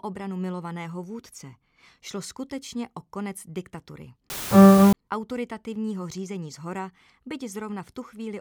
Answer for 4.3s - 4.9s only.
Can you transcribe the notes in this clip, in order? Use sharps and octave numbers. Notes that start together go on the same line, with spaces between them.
G3